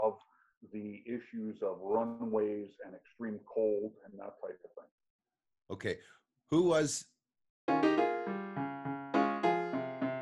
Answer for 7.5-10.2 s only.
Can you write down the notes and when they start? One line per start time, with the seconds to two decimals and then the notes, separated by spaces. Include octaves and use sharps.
7.68 D#3 C#4 F4
7.83 D#4 G4
7.97 A#3 F4 G#4
8.27 G3
8.56 C#3
8.85 C#3
9.14 G#3 C#4 F4
9.43 F3 F4 G#4
9.73 C3
10.02 C3